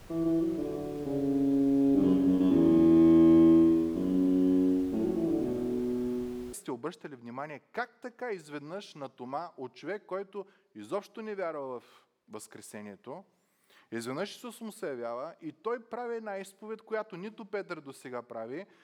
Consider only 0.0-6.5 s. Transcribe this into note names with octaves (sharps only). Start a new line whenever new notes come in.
E3
E3
F#3
D3
C#3
G2
F#2
F#2
F#2
E2
F#2
A2
F#3
E3
D3
B2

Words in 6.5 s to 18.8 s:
сте обръщали внимание как така изведнъж на Тома от човек, който изобщо не вярва в Възкресението, Изведнъж Исус му се явява и той прави една изповед, която нито Петър до сега прави,